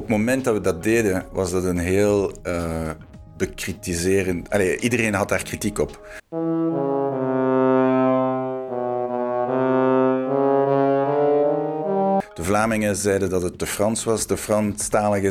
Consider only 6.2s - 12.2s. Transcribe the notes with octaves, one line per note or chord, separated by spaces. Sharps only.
E3
C#3
C3
B2
B2
C3
C#3
C#3
D3
D#3
G3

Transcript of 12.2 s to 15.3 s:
De Vlamingen zeiden dat het te Frans was, de Franstaligen